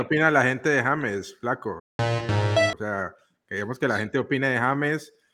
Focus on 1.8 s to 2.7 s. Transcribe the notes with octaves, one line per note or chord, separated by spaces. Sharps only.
A#2
G#2
E5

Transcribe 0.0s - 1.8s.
¿Qué opina la gente de James, flaco?